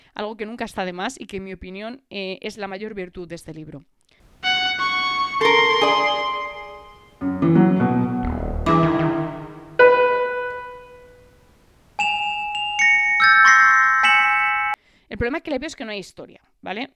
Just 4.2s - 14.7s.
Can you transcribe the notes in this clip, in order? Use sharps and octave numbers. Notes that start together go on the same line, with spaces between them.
F#5
C#6
A4 A#4 C6
G#4 D5
F#2
E3
F#3
B2
D#1
E3 D4 E4 G#4 D6
D#3
D#3
B4
G#5 E7 F7
F7
A#6 C#7
E6 G6 A6
C6 C#6 A6 A#6 C7
G#5 B6 C#7 E7 F#7